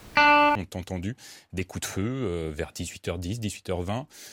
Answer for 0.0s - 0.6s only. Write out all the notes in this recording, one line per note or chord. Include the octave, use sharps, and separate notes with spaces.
D4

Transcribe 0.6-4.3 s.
ont entendu des coups de feu vers 18h10, 18h20.